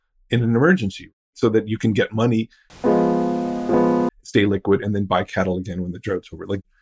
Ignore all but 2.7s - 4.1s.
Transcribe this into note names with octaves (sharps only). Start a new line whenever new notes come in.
F3 G#3 B3
F3 G#3 B3